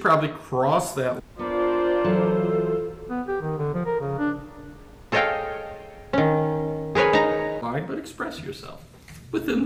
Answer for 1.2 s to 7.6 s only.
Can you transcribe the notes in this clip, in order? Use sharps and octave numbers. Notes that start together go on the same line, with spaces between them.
B3 D4 F4 A#4 C5 D5
E3 F#3 A4 A5
B3
G4
D#3
D3
F3
A#4
C#3
D4
G#4 A4 C#5 D#5 F5 G5
D#3 C#4
G#4 A#4 B4 C#5 G#5
D#4 A#5